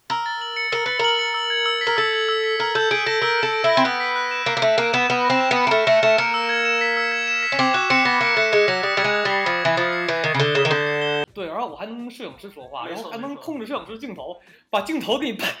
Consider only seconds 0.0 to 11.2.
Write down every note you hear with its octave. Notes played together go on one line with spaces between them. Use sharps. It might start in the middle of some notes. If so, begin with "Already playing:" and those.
A#4 E6
A6
F#7
C#7
A#4 E6
B4 A6
A#4 F#7
C#7
E6
G#6
E6
B6
A#4
A4 E6
G#6
E6
B6
A#4 E6
A4 G6
G#4 D7
A4 A#6
A#4 E6
A4 G6
D7
E4
A#6
C4
B3 F#6
B6
F#6
E7
A#3 F#6
A#3
A3 B6
A#3 F#6
B3 E7
B3 F6
A#6
C4
E7
B3
C#7
A#3
A3 F6
A3 A#6
A3 E7
A#3 C#7
E6
G#6
E7
B6
E6
G#6
E7
B6
C#4
C4 D6
F#4 F#6
C4 C#7
B3 A#6
A#3 D6
A3 F#6
G#3 C#7
F#3 A#6
G3 D#6
G3 G#6
G#3
D#6
G3
C7
F3 D#6
E3 G#6
F3 D#6
C7
E3 G6
D#3 C7
C#3
D3 G7
C#3 E7
D#3
D3 G6
C7
G7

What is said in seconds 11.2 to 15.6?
对，然后我还能跟摄影师说话，然后还能控制摄影师镜头，把镜头给你